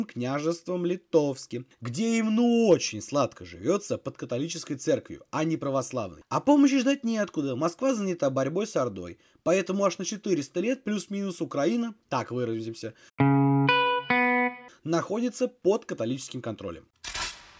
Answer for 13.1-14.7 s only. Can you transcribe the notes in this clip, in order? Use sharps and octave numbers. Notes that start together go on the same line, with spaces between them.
C#3
B4
B3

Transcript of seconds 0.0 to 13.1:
княжеством Литовским, где им ну очень сладко живется под католической церковью, а не православной. А помощи ждать неоткуда, Москва занята борьбой с Ордой, поэтому аж на 400 лет плюс-минус Украина, так выразимся,